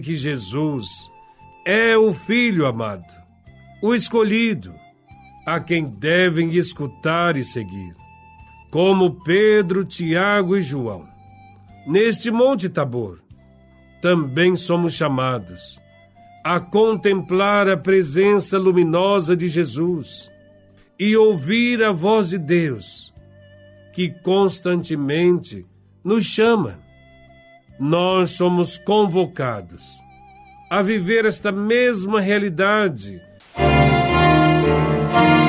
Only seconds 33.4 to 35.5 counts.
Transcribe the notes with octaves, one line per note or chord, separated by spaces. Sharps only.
D2 C3 G3 F4 F5
D#2 D#3 A#3 F4 F5
D#2 D3 A3
F2 D#3 A#3 F4 F5